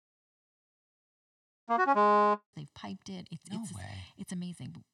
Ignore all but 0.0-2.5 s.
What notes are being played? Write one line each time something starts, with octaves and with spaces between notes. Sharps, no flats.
A#3
F#4
C#4
G#3